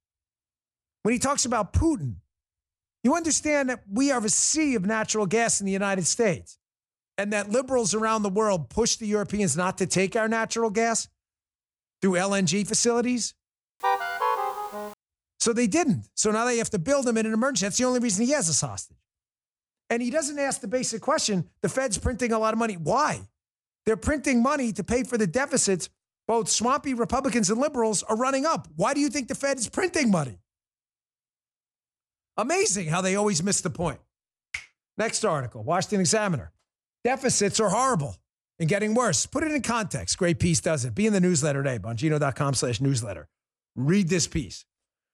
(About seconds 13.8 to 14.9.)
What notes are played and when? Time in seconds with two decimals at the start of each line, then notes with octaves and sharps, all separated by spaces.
13.83 G4 B4 G5 A#5 D6
14.00 F5 F#6
14.20 A4 B4 C#5 C6
14.37 G4 G#4 C5
14.56 G#4
14.72 G#3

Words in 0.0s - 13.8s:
When he talks about Putin, you understand that we have a sea of natural gas in the United States and that liberals around the world push the Europeans not to take our natural gas through LNG facilities.